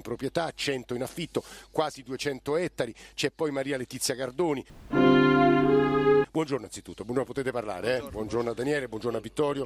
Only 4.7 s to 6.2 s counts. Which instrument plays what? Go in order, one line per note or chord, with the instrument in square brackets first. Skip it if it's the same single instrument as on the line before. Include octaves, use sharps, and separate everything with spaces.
[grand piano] D3 G3 C4 [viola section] F4
[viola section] G#4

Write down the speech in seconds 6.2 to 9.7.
Buongiorno anzitutto, buongiorno, potete parlare. Eh? Buongiorno a Daniele buongiorno a Vittorio.